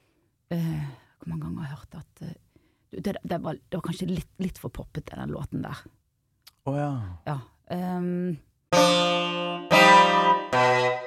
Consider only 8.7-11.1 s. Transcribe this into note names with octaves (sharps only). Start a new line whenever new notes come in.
F3 D4
F3 G3 D#4
B2